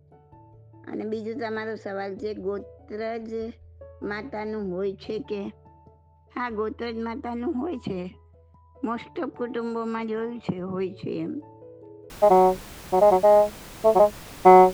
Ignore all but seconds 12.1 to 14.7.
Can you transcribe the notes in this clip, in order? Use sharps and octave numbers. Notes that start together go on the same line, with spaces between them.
G#3
F#3
F#3
G#3
F#3
G#3
A3
F#3
G#3
F#3